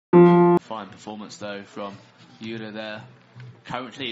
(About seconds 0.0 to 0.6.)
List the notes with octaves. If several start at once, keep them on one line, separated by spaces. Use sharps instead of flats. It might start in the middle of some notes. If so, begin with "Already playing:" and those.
F3